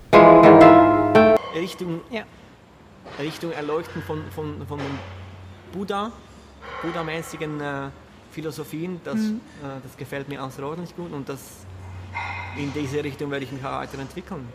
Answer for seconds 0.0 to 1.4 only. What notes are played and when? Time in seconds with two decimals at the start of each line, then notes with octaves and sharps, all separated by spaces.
0.13 E3 F3 G#3 G#4
0.43 G#2 D#3 E3
0.61 F4 E5 F5
1.15 A3 G5